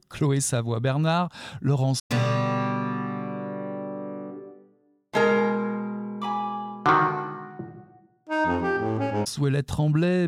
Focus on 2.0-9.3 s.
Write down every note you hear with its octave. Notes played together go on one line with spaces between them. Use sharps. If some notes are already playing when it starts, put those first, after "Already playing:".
B2 D3 G3
B2 G#3 A#4 C6
G#5 B5 D6
D3 D#3 F#4
D#4
F2
G4
A2
C#4
G#2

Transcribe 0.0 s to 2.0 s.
Chloé Savoie-Bernard, Laurence